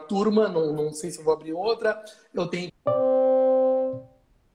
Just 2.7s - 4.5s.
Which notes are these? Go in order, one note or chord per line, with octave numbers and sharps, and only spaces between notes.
C4 D5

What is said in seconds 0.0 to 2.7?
turma, não, não sei se vou abrir outra. Eu tenho